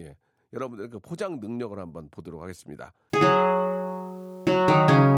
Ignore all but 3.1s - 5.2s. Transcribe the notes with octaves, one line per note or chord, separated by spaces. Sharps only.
G#4
F#3 F#4
F#3 F#4
D#3 D#4
C#3 C#4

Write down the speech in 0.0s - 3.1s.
예. 여러분들 그 포장 능력을 한번 보도록 하겠습니다.